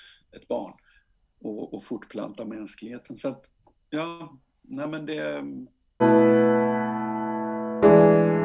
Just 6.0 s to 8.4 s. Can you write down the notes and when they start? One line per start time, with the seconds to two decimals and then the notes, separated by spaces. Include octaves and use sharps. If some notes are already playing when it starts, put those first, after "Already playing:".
Already playing: B2 A3 E4 B4
7.82 E3 G#3 D4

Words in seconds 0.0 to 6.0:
ett barn och, och fortplanta mänskligheten. Så att, ja, nej men det,